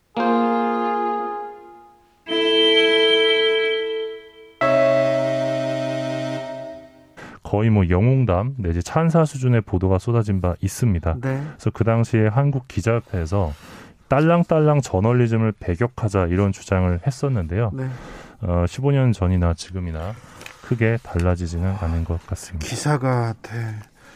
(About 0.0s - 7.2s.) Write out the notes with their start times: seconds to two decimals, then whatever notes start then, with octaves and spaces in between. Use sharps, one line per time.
0.17 A#3 F4 G#4 C5
2.28 E4 A4 G7
4.61 C3 D#4 C#5 E5